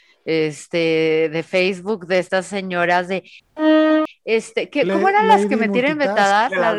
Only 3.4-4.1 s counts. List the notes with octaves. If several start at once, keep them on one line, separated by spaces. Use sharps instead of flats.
D#4